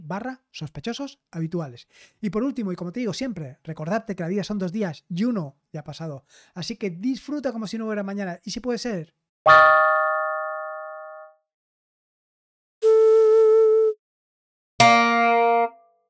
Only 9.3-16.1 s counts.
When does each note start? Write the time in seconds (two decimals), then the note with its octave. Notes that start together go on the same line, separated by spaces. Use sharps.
9.46 D#5 G5 C#6 D#6 F6 A6
12.83 A4
14.80 A#3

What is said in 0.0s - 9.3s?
barra sospechosos habituales. Y por último, y como te digo siempre, recordarte que la vida son dos días y uno ya ha pasado. Así que disfruta como si no hubiera mañana y si puede ser